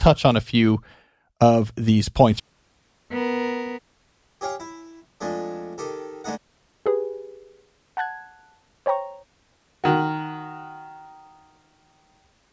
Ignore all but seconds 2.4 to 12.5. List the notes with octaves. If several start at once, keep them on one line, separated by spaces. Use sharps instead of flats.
B3 A#4
G4 G#4 C#5 F5 G5
E4
F2 G#3 A3 D4
D#3 G4 A4
D3 G#3 A3 D#4 F#5
G4 G#4 B4
F#5 A5 F#6 G#6
C5 C#5 G5 A#5 C#6
D#3 F#4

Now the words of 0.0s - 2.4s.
touch on a few of these points.